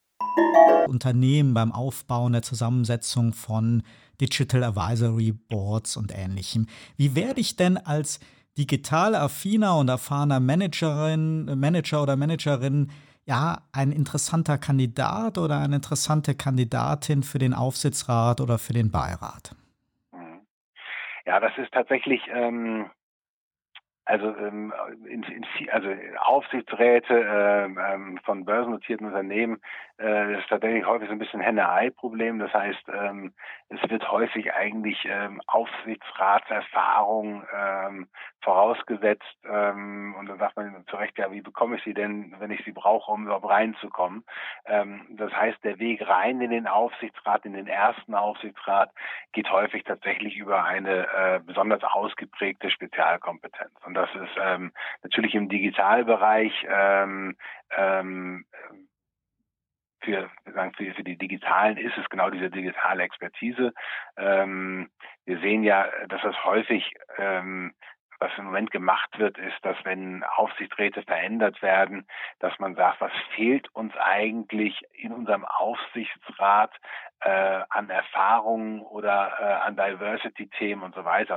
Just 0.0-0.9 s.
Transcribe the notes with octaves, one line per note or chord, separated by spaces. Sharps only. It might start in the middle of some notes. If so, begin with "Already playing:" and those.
B5
D#4 E4 F#4 D5 D#5
E5 F5 G#5 C#6
D4 F#4 G#4 B4 C#5 D5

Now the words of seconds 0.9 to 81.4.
Unternehmen beim Aufbau und der Zusammensetzung von Digital Advisory Boards und ähnlichem. Wie werde ich denn als digital affiner und erfahrener Managerin, Manager oder Managerin ja ein interessanter Kandidat oder eine interessante Kandidatin für den Aufsichtsrat oder für den Beirat? Mhm. Ja, das ist tatsächlich ähm, also, ähm, in, in, also Aufsichtsräte ähm, ähm, von börsennotierten Unternehmen äh, ist tatsächlich häufig so ein bisschen Henne-Ei-Problem. Das heißt, ähm, es wird häufig eigentlich ähm, Aufsichtsratserfahrung ähm, vorausgesetzt ähm, und dann sagt man zu Recht, ja, wie bekomme ich sie denn, wenn ich sie brauche, um überhaupt reinzukommen? Ähm, das heißt, der Weg rein in den Aufsichtsrat, in den ersten Aufsichtsrat, geht häufig tatsächlich über eine äh, besonders ausgeprägte Spezialkompetenz. Und das ist ähm, natürlich im Digitalbereich ähm, ähm, für, für, für die Digitalen ist es genau diese digitale Expertise. Ähm, wir sehen ja, dass das häufig ähm, was im Moment gemacht wird, ist, dass wenn Aufsichtsräte verändert werden, dass man sagt, was fehlt uns eigentlich in unserem Aufsichtsrat äh, an Erfahrungen oder äh, an Diversity-Themen und so weiter.